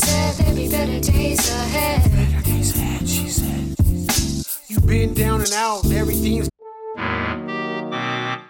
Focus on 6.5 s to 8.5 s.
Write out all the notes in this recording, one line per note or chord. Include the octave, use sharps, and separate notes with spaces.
A4
E2 A2 D#3 F#3 G#3 A#3
G4
B2 C4 D6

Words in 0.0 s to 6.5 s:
said there'd be better days ahead. Better days ahead, she said. You've been down and out, everything's